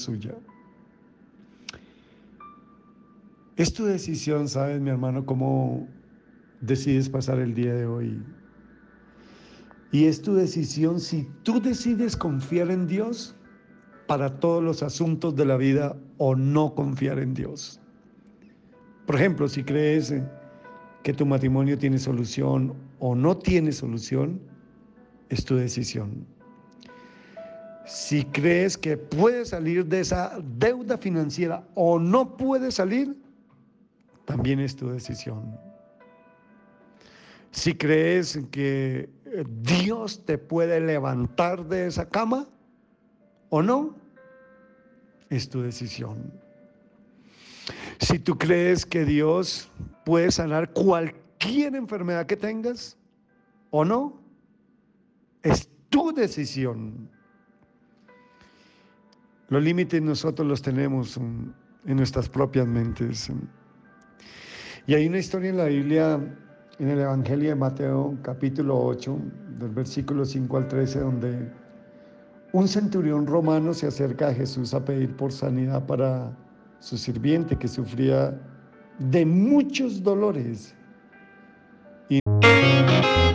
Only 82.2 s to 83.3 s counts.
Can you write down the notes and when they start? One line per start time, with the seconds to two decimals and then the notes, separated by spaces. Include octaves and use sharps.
82.26 G#2
82.43 A#3 C#4
82.62 C3 F3
82.89 F#3 D#4
83.03 C4 G#4
83.16 E2